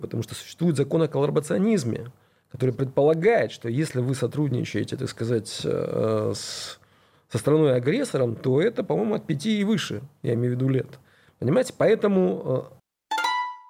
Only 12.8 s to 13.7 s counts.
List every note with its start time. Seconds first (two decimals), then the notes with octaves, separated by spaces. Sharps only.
13.11 A5
13.18 F5
13.24 B5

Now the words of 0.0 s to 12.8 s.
потому что существует закон о коллаборационизме, который предполагает, что если вы сотрудничаете, так сказать, э, с, со страной-агрессором, то это, по-моему, от пяти и выше, я имею в виду лет. Понимаете? Поэтому